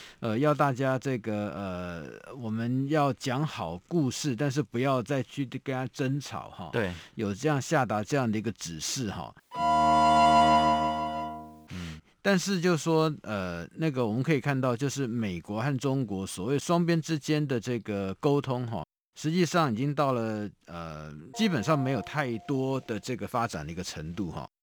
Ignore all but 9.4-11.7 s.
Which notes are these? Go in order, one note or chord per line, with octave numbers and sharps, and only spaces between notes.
D#2 F5 B5